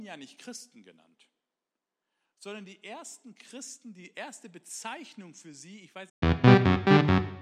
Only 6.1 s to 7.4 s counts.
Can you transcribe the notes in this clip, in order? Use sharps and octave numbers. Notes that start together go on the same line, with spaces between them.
E2
B2 G3
F#2
D3 G3
F#2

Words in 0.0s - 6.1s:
ja nicht Christen genannt, sondern die ersten Christen, die erste Bezeichnung für sie, ich weiß